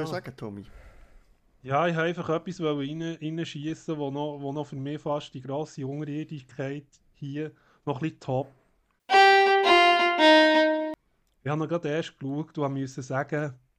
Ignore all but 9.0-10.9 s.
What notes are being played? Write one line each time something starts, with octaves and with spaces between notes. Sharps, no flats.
G4
F4
D#4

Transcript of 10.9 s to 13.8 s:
Ich habe noch gerade erst geschaut und musste sagen...